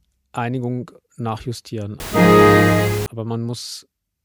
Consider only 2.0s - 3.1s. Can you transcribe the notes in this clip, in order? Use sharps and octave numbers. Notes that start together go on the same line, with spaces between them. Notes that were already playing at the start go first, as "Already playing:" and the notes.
G#2 F3 A#3 D#4 G#4 D#5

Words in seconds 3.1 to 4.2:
Aber man muss